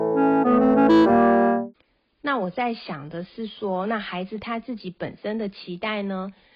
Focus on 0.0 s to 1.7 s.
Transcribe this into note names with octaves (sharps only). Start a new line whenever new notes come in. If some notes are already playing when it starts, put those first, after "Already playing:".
Already playing: A2 E3 A3
C#4
A2 E3 A3 B3
C4
C#4
E4
A#2 G3 A#3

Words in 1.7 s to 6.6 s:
那我在想的是说，那孩子他自己本身的期待呢？